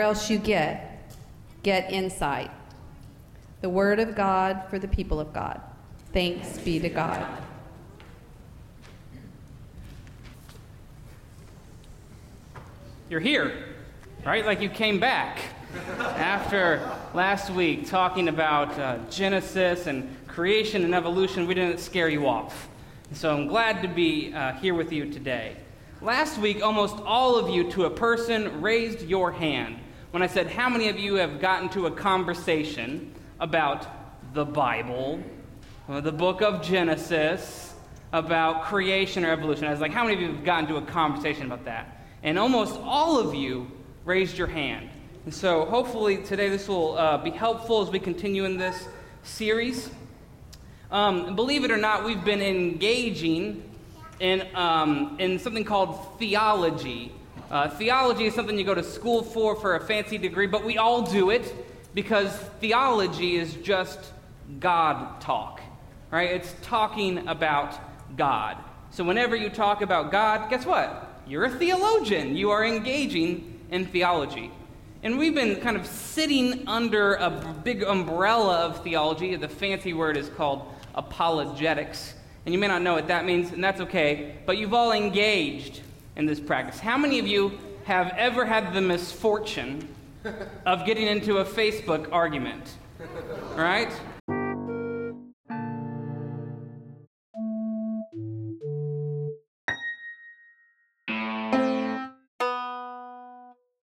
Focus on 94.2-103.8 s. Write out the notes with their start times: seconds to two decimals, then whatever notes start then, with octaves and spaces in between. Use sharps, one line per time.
94.28 G1 G4
94.66 A#4
95.49 C#2 A#2 D3 A#3 A5
97.36 A3
98.14 A2
98.63 D3
99.68 A#6
101.09 A2
101.53 C4
102.40 B3